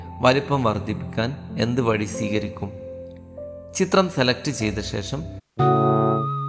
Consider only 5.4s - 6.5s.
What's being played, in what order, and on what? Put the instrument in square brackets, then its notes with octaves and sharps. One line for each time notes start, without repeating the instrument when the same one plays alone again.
[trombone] A2 [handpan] C#3 [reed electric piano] F#4 F#5 [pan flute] D#6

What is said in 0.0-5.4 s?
വലിപ്പം വർദ്ധിപ്പിക്കാൻ എന്ത് വഴി സ്വീകരിക്കും? ചിത്രം സെലക്ട് ചെയ്ത ശേഷം